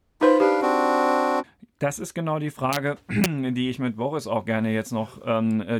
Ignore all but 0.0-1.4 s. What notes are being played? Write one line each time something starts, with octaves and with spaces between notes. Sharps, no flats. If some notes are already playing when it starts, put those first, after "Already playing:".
D#4 F4 B4 C5 B5
D4 G4 B4 F5
C4 D4 F#4